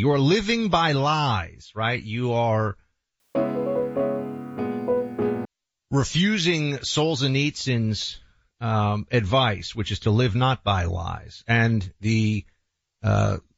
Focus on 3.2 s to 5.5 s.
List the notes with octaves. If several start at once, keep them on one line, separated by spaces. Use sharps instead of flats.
C#3 G#3 B3 E4 C#5
B4
C#5
B4
C#3 G#3 B3 E4 C#5
A#2 G#3 B3
B4
A#2 G#3 B3 G#4